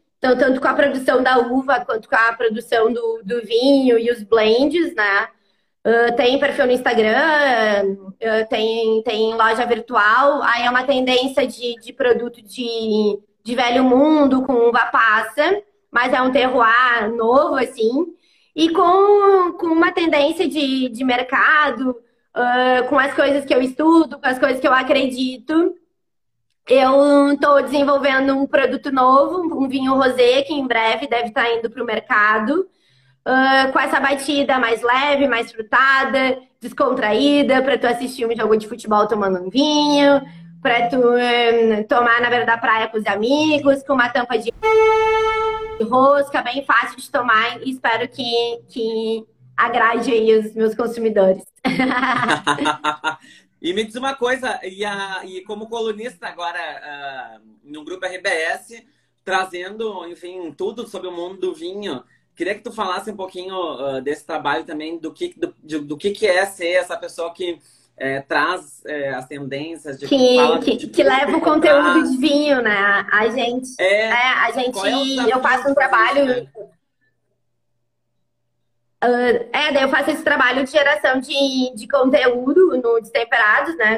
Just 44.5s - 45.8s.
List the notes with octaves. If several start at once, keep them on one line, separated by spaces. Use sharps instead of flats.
A4